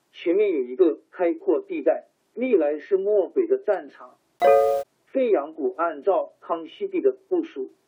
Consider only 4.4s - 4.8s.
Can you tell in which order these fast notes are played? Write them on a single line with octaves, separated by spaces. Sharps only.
F5 C#5 A4